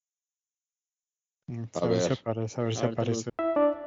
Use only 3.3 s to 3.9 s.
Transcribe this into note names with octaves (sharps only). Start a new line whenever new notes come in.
E4 E5
D4 D5